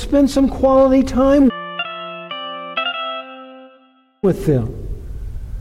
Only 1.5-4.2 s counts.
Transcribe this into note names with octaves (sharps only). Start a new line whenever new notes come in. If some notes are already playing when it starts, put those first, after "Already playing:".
Already playing: F3 D5
F5
F3 E5
C4 D5
C4 E5
F5
E5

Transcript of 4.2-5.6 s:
with them.